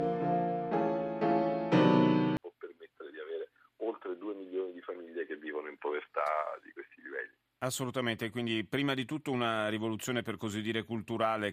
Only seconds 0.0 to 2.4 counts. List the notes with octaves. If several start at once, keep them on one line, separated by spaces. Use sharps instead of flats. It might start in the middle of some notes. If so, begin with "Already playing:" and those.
Already playing: D3 F3 A#3
D3 F3 A#3
E3 A3 C#4 F4 G#4
E3 A3 C#4 F4 G#4
C3 D#3 F#3 B3 D4